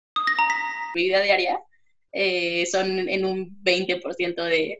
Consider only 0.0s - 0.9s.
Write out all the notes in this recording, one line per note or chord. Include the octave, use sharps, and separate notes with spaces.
D#6
A#6
A#5
B6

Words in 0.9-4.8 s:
mi vida diaria, eh, son en un 20% de,